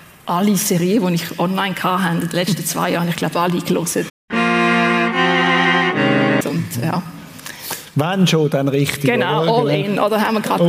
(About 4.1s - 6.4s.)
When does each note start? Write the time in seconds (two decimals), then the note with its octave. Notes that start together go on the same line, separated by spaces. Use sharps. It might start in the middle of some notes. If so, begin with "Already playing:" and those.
4.31 F3 A#3 F4
5.12 F3 C4 F#4
5.92 C3 D#3 G#3 C#4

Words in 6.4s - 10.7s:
Und, ja. Wenn schon, dann richtig. Genau, oder? all genau. in, oder haben wir gerade oh.